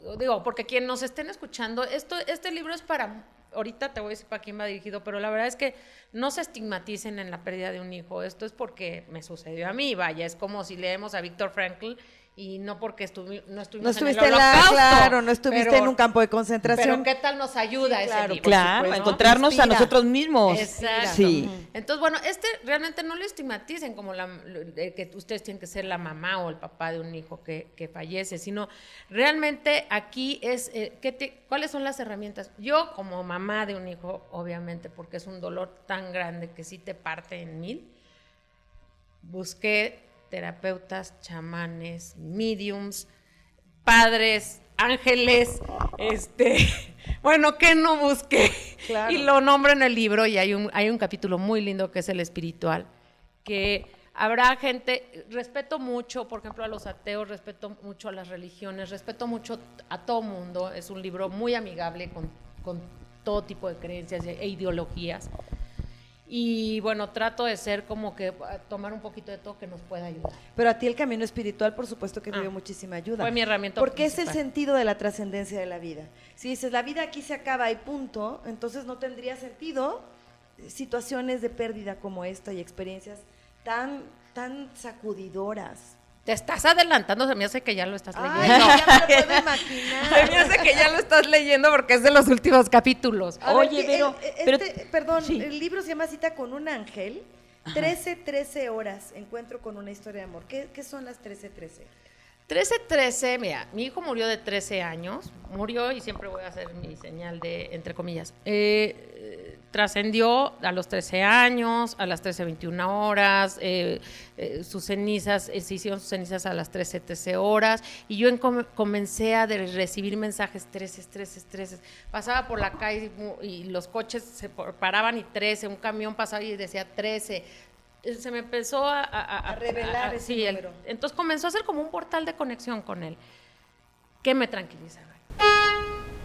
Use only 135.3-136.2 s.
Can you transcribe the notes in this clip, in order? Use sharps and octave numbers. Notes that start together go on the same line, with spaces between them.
G#4